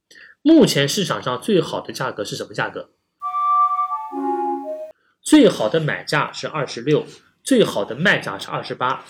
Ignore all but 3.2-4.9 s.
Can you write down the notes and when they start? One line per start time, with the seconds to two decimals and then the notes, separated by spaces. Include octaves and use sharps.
3.24 F#5 D6
3.89 A5
4.11 C#4 F4 F#4 G#5
4.62 D#5